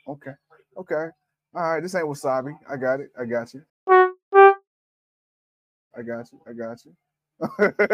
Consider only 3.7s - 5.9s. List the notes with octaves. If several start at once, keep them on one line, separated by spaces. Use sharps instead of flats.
F#4
G4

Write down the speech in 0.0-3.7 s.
Okay. Okay. All right. This ain't wasabi. I got it. I got you.